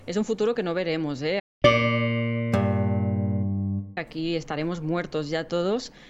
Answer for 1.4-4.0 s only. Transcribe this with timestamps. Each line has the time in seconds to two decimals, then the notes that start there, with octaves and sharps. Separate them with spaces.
1.64 A#2 D5 D6
2.53 G2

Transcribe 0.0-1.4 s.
Es un futuro que no veremos, ¿eh?